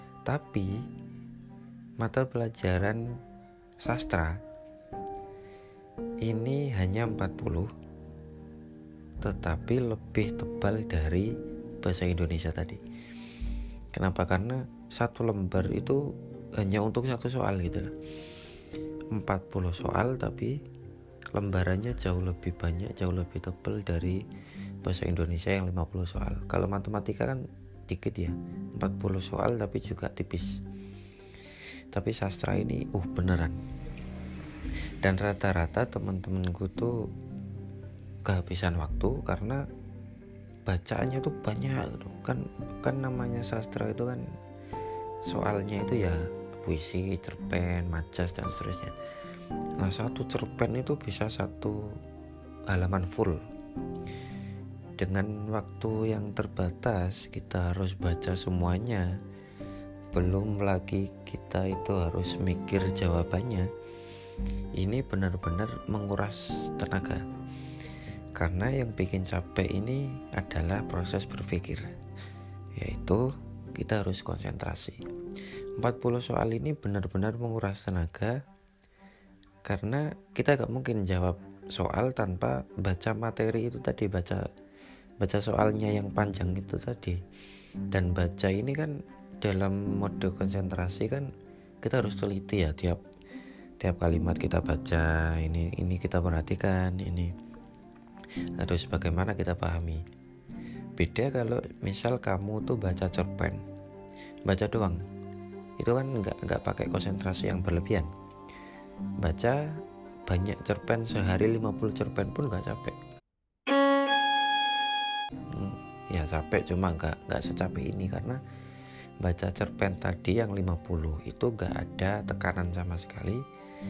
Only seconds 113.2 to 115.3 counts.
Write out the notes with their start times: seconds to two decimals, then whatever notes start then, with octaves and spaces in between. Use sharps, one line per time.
113.67 C#4
114.08 G#5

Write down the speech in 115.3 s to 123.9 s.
Hmm, ya capek cuma nggak nggak secapek ini karena baca cerpen tadi yang 50 itu nggak ada tekanan sama sekali.